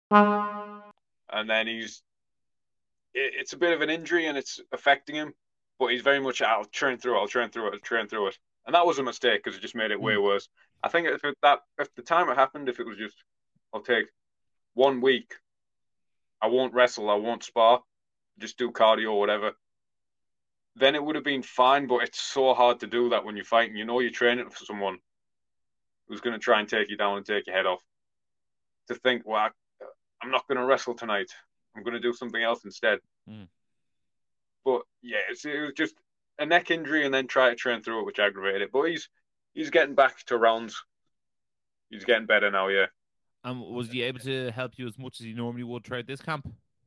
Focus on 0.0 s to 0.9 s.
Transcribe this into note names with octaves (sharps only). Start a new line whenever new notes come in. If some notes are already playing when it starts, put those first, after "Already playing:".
G#3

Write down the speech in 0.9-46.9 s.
and then he's. It, it's a bit of an injury and it's affecting him, but he's very much. I'll train through it. I'll train through it. I'll train through it, and that was a mistake because it just made it way worse. I think if it, that if the time it happened, if it was just, I'll take one week. I won't wrestle. I won't spar. Just do cardio or whatever then it would have been fine. But it's so hard to do that when you're fighting. You know you're training for someone who's going to try and take you down and take your head off. To think, well, I, I'm not going to wrestle tonight. I'm going to do something else instead. Mm. But yeah, it was just a neck injury and then try to train through it, which aggravated it. But he's he's getting back to rounds. He's getting better now. Yeah. And was he able to help you as much as he normally would throughout this camp?